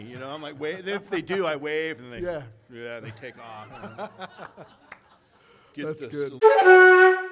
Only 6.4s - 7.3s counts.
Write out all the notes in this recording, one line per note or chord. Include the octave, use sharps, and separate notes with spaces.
A4
C#5
G5
F#4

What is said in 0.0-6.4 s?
You know, I'm like, wave. If they do, I wave, and they Yeah. yeah, they take off. you know. Get That's the good, man.